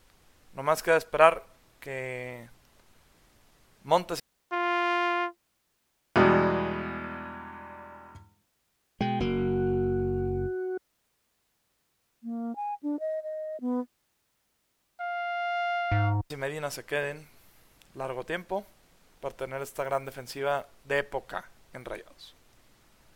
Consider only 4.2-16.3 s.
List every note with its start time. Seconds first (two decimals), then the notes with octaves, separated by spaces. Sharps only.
4.53 F4
6.16 E2 B2 G3 G#3 D4
9.01 B2 G#3 G5
9.20 F#1 A#3 F#4
12.23 A#3
12.56 G#5
12.83 D4
13.00 D#5
13.23 D#5
13.61 B3
15.01 F5
15.92 G#2